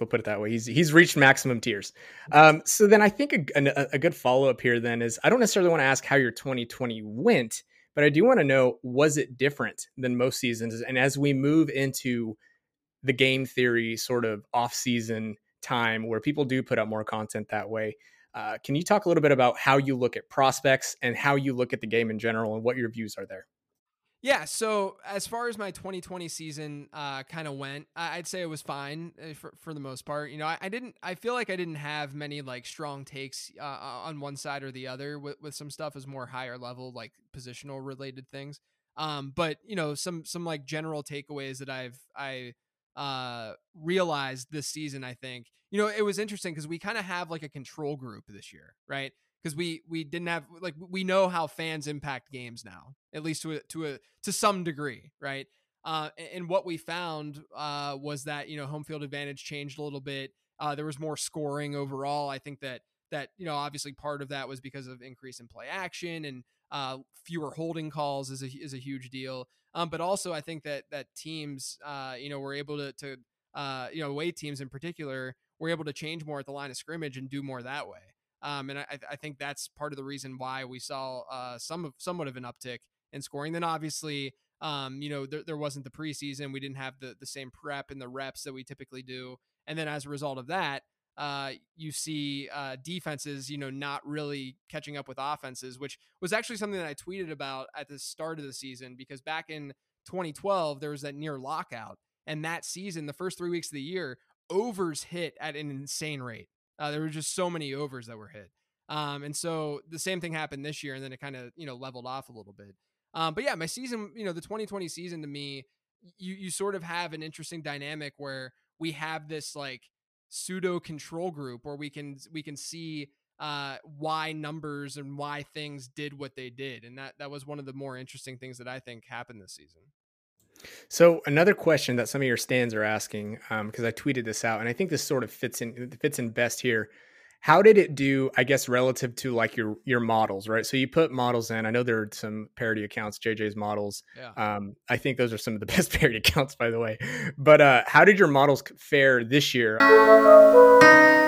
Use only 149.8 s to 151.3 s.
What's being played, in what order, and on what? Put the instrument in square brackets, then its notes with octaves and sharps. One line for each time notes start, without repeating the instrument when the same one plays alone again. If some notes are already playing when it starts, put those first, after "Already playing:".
Already playing: [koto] A3 C#4
[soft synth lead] A4
E5
D#5
B4
[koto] D#4